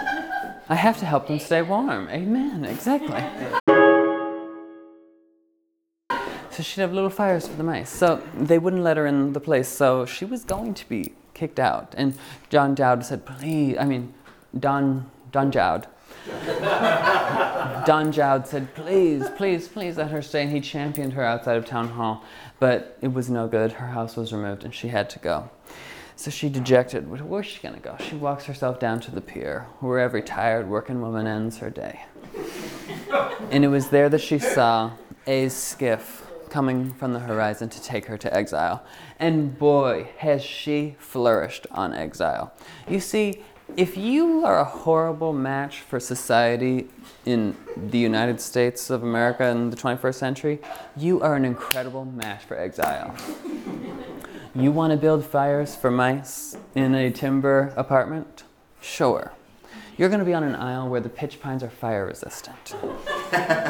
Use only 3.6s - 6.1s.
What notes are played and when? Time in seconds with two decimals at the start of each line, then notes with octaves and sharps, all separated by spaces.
3.68 E4 G#4 C#5